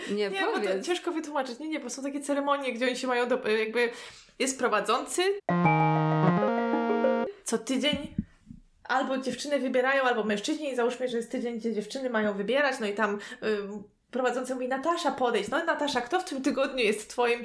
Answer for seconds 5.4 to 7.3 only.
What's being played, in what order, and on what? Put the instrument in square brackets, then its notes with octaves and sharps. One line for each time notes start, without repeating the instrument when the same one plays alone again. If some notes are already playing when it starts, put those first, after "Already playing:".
[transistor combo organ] F3 [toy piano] F5
[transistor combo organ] D#3 [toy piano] G#5
[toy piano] G#5
F5
F5
[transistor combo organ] F#3
[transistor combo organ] F3 [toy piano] F5
[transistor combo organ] G#3
[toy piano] C5
[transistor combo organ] A#3
[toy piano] F5
D#4
G#4
C5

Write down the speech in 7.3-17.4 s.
co tydzień albo dziewczyny wybierają, albo mężczyźni i załóżmy, że jest tydzień, gdzie dziewczyny mają wybierać, no i tam ym, prowadzący mówi, Natasza podejdź, no Natasza, kto w tym tygodniu jest twoim